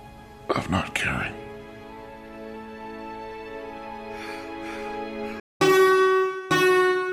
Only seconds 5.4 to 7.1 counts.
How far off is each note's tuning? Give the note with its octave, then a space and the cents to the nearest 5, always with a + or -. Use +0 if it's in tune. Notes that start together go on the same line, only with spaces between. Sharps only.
F#4 +35
F#4 -10